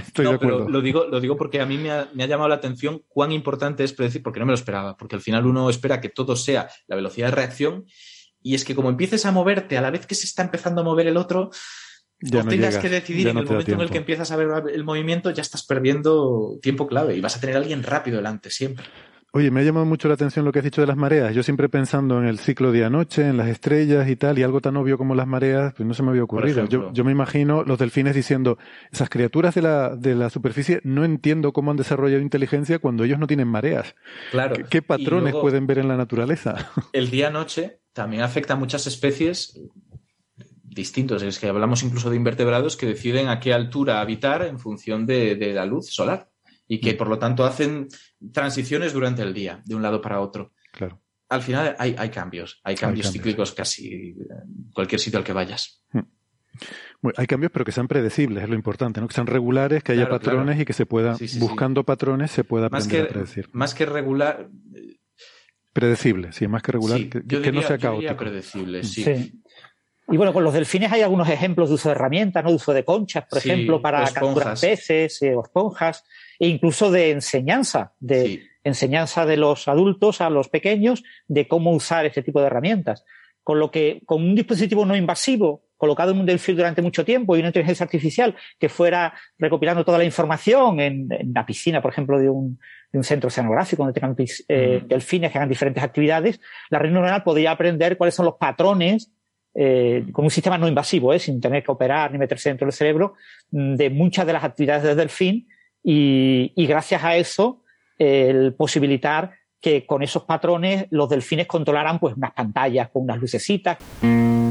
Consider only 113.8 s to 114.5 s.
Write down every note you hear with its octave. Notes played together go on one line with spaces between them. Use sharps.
A#2 A#3